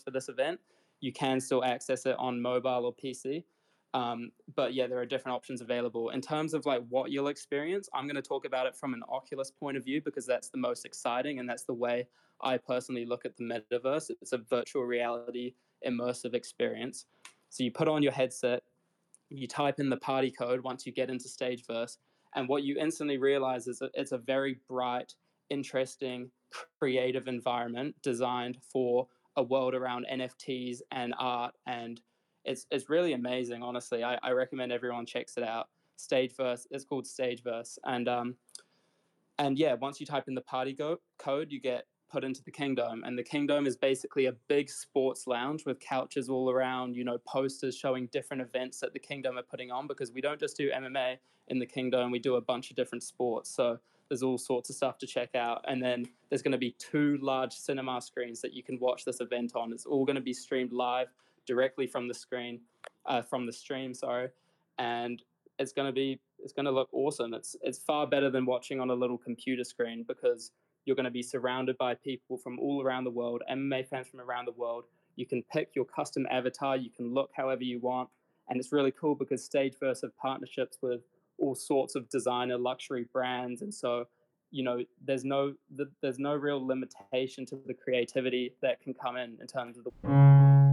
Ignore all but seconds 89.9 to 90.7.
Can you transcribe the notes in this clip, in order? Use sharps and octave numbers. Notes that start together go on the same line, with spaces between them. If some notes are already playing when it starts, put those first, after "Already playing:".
C#3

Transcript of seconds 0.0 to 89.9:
for this event. You can still access it on mobile or PC. Um, but yeah, there are different options available. In terms of like what you'll experience, I'm going to talk about it from an Oculus point of view because that's the most exciting and that's the way I personally look at the metaverse. It's a virtual reality immersive experience. So you put on your headset, you type in the party code once you get into Stageverse, and what you instantly realize is that it's a very bright, interesting, creative environment designed for a world around NFTs and art and it's it's really amazing. Honestly, I, I recommend everyone checks it out. Stageverse. It's called Stageverse, and um, and yeah, once you type in the party go- code, you get put into the kingdom and the kingdom is basically a big sports lounge with couches all around. You know, posters showing different events that the kingdom are putting on because we don't just do MMA in the kingdom We do a bunch of different sports. So there's all sorts of stuff to check out. And then there's going to be two large cinema screens that you can watch this event on. It's all going to be streamed live directly from the screen, uh, from the stream, sorry, and it's going to be it's going to look awesome. It's it's far better than watching on a little computer screen because you're going to be surrounded by people from all around the world, MMA fans from around the world. You can pick your custom avatar. You can look however you want, and it's really cool because Stageverse have partnerships with all sorts of designer luxury brands, and so you know there's no there's no real limitation to the creativity that can come in in terms of the